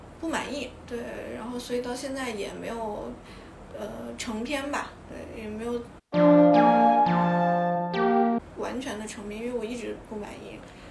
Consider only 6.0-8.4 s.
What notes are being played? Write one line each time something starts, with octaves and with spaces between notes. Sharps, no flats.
F3 D4
A#3 G#5
F3 A5
A#3 G4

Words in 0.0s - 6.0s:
不满意，对，然后所以到现在也没有，呃成片吧，对，也没有